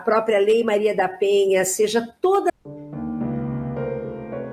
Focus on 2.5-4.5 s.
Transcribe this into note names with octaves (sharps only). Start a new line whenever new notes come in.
D3
D#2
C#2
C3
A3 A#4 C5
A3
C3 B4 C#5